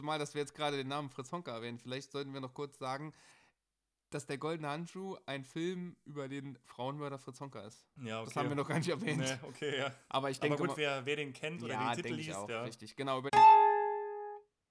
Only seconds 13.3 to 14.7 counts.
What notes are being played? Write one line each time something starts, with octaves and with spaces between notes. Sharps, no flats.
G#4 A5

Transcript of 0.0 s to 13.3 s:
Mal, dass wir jetzt gerade den Namen Fritz Honka erwähnen. Vielleicht sollten wir noch kurz sagen, dass der Goldene Handschuh ein Film über den Frauenmörder Fritz Honka ist. Ja, okay. Das haben wir noch gar nicht erwähnt. Nee, okay, ja. Aber ich denke. Aber gut, wer, wer den kennt oder ja, den Titel liest, auch, ja. Richtig, genau, über